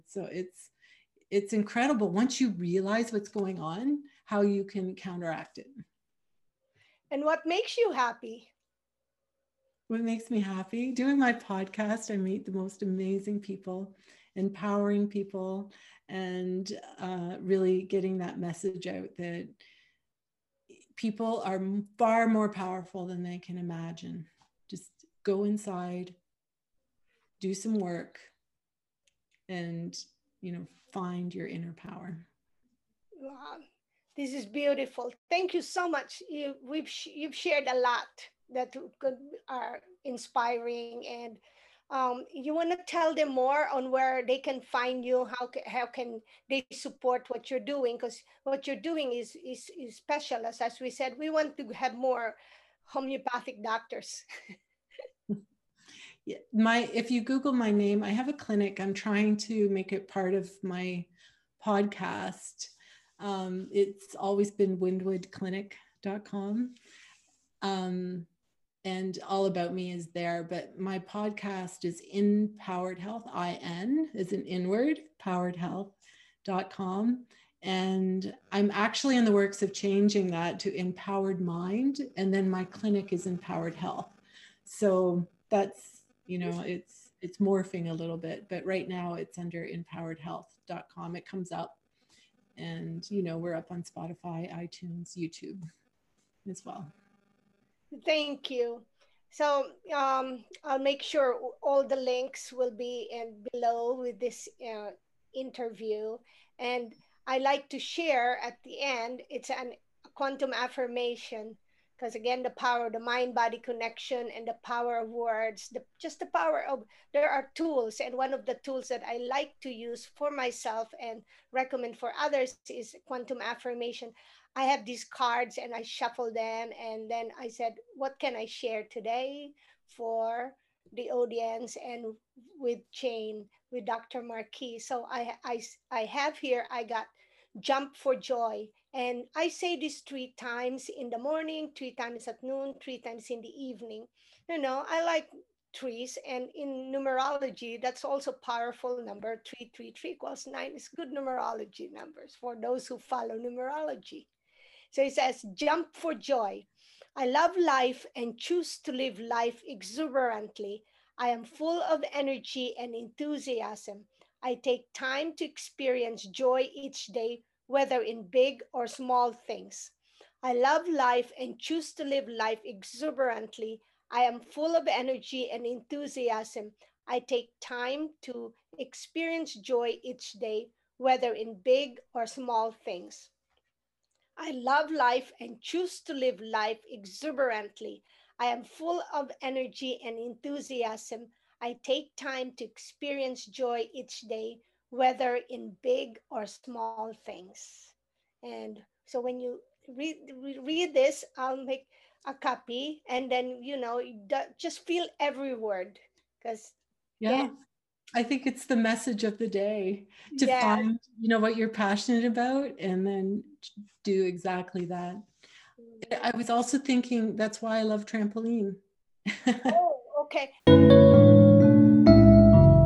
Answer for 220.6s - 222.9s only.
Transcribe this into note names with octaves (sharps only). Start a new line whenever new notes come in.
F#2 D3 A3 C#4 E4 B4
C#5
A2 E3 G#3 D4
B2 A3 D4
B1 A2 G#3 C#4 E4 E5
G#1 F#2 C#3 E3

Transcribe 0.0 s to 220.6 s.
So it's it's incredible once you realize what's going on, how you can counteract it. And what makes you happy? What makes me happy? Doing my podcast, I meet the most amazing people, empowering people, and uh, really getting that message out that people are far more powerful than they can imagine. Just go inside, do some work, and you know, find your inner power. Wow, this is beautiful. Thank you so much. You, we've you've shared a lot that are inspiring and um, you want to tell them more on where they can find you how, how can they support what you're doing because what you're doing is, is, is special as, as we said we want to have more homeopathic doctors my if you google my name i have a clinic. I'm trying to make it part of my podcast. Um, it's always been windwoodclinic.com um, and all about me is there but my podcast is INpowered Health in is an inward poweredhealth.com and i'm actually in the works of changing that to empowered mind and then my clinic is INpowered Health. So that's you know it's it's morphing a little bit but right now it's under inpoweredhealth.com it comes up and you know we're up on spotify itunes youtube as well Thank you. So um, I'll make sure all the links will be in below with this uh, interview. And I like to share at the end, it's an quantum affirmation because again the power of the mind body connection and the power of words the just the power of there are tools and one of the tools that i like to use for myself and recommend for others is quantum affirmation i have these cards and i shuffle them and then i said what can i share today for the audience and with Jayne, with Dr. Marquis. So I, I, I have here, I got jump for joy. And I say this three times in the morning, three times at noon, three times in the evening. You know, I like trees and in numerology that's also powerful number 333 equals 9 is good numerology numbers for those who follow numerology so it says jump for joy i love life and choose to live life exuberantly i am full of energy and enthusiasm I take time to experience joy each day, whether in big or small things. I love life and choose to live life exuberantly. I am full of energy and enthusiasm. I take time to experience joy each day, whether in big or small things. I love life and choose to live life exuberantly. I am full of energy and enthusiasm. I take time to experience joy each day, whether in big or small things. And so when you read, read this, I'll make a copy and then, you know, just feel every word because. Yeah. yeah. I think it's the message of the day to yeah. find, you know, what you're passionate about and then do exactly that. I was also thinking that's why I love trampoline. oh, okay.